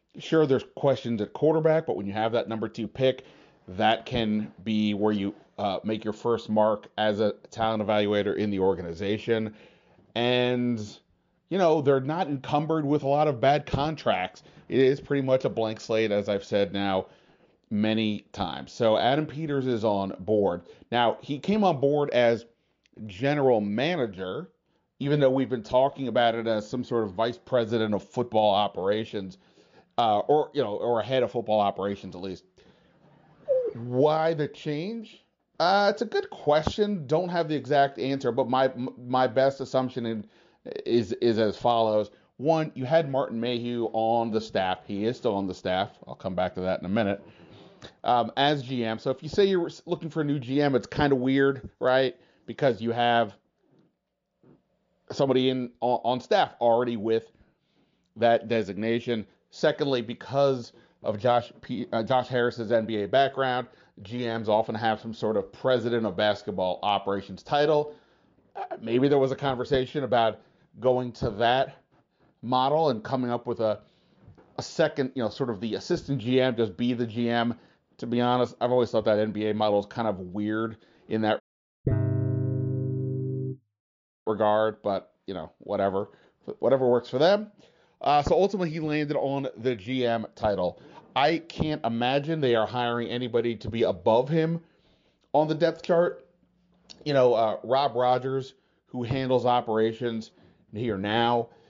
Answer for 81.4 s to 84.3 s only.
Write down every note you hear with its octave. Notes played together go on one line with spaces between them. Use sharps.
G#2 C3